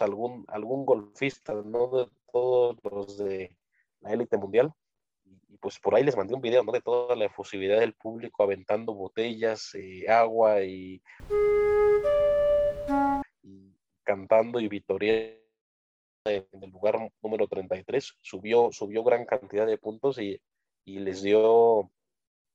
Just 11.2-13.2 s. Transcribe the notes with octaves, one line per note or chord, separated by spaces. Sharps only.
G#4
D5
C#4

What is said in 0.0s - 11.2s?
algún, algún golfista, ¿no? De todos los de la élite mundial. Y, pues por ahí les mandé un video, ¿no? De toda la efusividad del público aventando botellas, eh, agua y,